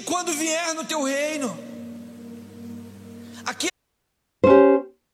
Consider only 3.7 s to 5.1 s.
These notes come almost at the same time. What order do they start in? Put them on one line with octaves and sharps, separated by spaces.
C5 C#4 G4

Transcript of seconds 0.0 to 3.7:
quando vier no teu reino. Aqui